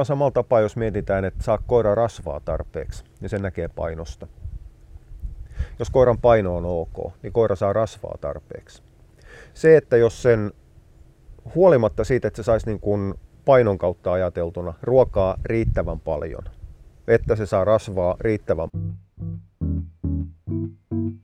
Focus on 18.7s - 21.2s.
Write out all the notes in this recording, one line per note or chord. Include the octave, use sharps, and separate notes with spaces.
G#1 G2 E3
G#1 G2 E3
E2 D#3 G3 C#4
E2 D#3 G3 C#4
G2 D#3 A#3 E4
G2 D#3 A#3 E4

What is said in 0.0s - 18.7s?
samalla tapaa, jos mietitään, että saa koira rasvaa tarpeeksi, niin se näkee painosta. Jos koiran paino on ok, niin koira saa rasvaa tarpeeksi. Se, että jos sen huolimatta siitä, että se saisi niin kuin painon kautta ajateltuna ruokaa riittävän paljon, että se saa rasvaa riittävän